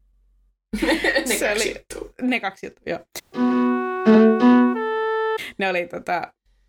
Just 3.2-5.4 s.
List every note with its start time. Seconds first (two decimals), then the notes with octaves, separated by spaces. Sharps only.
3.35 B3 F#4
4.06 A3
4.40 B3
4.75 A4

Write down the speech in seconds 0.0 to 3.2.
Se ne oli- kaksi juttua. Ne kaksi juttua, joo.